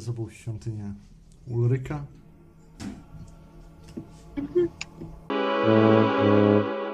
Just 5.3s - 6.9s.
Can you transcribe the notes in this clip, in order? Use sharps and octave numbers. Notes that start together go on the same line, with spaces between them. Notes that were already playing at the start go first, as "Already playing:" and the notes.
Already playing: G#3 C#4 E4 G4 B4
A2
G#2